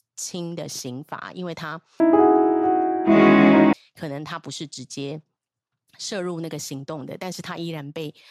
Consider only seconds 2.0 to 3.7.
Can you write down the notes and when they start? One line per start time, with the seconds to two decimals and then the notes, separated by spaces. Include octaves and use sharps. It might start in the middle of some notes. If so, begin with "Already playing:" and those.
Already playing: D#4 E4
2.13 G#4
2.19 F#4
2.63 F#4
3.07 E2 D#3 G#3 C#4 E4 F#4
3.53 D#4